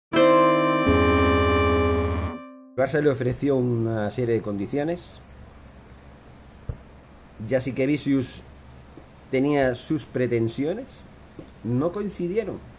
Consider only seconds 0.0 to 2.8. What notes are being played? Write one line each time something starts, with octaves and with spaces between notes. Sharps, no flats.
D#3 C4 E4 C5 D5
E2 G2 C#4 G#4